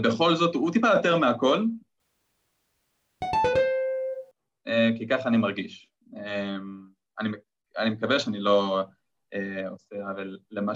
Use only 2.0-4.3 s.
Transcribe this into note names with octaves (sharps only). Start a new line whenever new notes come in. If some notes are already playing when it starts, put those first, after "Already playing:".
F#5
A5
B4
C5